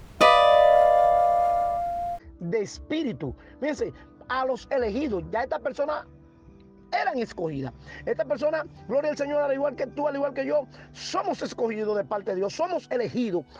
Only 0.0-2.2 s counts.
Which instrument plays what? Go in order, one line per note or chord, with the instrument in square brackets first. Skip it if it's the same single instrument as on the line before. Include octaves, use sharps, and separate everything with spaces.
[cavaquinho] B4 D5 D#5 [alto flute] F5